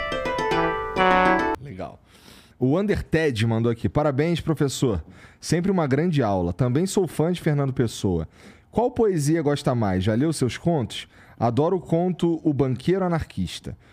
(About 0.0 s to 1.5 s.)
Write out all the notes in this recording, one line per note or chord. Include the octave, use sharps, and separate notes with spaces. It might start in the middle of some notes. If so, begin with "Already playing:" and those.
Already playing: D5 E5
C5
B4
A4
E3 G4 B4
F#3 B4 D5
D4 F#4
E4 G4
F#4 A4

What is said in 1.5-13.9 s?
Legal. O Underted mandou aqui. Parabéns, professor. Sempre uma grande aula. Também sou fã de Fernando Pessoa. Qual poesia gosta mais? Já leu seus contos? Adoro o conto O Banqueiro Anarquista.